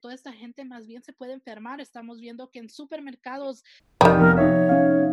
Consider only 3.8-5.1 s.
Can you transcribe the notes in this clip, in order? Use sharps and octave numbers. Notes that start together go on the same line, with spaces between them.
F1 D#3 G3 D#6 C7
F3 B3 A#4
D#4 C#5 E5
C#4 F5